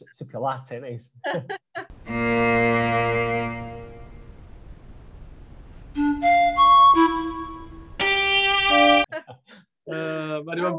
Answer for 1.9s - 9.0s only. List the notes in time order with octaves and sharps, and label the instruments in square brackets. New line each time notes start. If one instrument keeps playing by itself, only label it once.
[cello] A#2 A#3
[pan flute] D4
F5
C#6
E4
[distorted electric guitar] G4
[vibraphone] D4 D5 F5